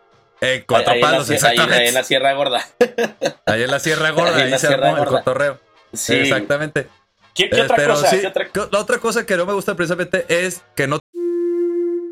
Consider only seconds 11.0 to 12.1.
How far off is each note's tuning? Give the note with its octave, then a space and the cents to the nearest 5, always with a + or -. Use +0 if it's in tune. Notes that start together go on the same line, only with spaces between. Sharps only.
F4 -15